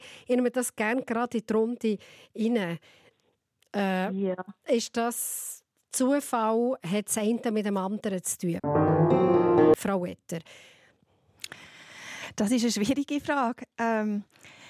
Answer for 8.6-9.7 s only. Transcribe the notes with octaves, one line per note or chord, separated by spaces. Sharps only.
D3
D#3
E3
F3
F#3 C4
F3
D#3
F3
D#3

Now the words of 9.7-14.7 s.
Frau Wetter? Das ist eine schwierige Frage. Ähm,